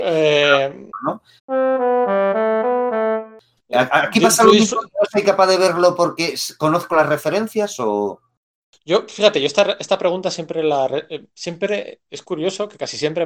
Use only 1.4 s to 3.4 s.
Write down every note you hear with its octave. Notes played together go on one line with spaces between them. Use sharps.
C4
B3
G3
A3
B3
A3